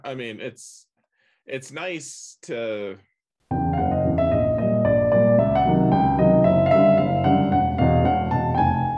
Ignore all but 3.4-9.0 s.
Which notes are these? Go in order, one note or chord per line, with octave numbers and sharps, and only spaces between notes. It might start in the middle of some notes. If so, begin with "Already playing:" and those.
E2 C#3 E3 G5
F5
F#1 F#5
D#5
E2 C#3 E3
E5
A#1 D#5
A#2 G3 D#5
A#1 D5
A#2 G3 D5
C#2 E5
F#5
C3 D#3 F#3
C#2 G5
C3 D#3 F#3 D#5
F#1 E5
F5
F#2 D3 G3 E5
F#1 F5
F#2 D3 G3 F#5
E1 F#5
E2 B2 F5
E1 F#5
E2 B2 A5
G5
F1 G#5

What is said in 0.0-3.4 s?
I mean, it's it's nice to